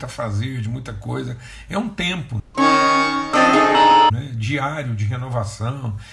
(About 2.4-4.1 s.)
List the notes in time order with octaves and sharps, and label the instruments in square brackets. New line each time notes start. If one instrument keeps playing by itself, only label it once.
[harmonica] D#3 C#6 [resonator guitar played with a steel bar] C#4
[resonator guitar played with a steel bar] F3 C4 D4 [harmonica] D#5 [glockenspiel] E6 A6
[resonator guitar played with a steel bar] D#4 G#4 A4
[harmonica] D3 [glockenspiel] A#5 E6 F#7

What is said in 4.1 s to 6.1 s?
né, diário de renovação,